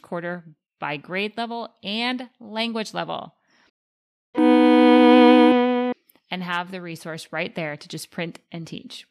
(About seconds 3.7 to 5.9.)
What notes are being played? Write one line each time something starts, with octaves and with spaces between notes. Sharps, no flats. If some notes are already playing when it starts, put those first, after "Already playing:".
B3 D#4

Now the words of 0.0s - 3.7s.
quarter by grade level and language level